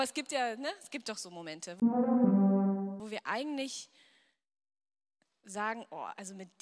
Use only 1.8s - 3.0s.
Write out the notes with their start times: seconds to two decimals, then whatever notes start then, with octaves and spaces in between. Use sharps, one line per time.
1.82 A#3
1.92 B3
2.03 C4
2.13 B3
2.24 G3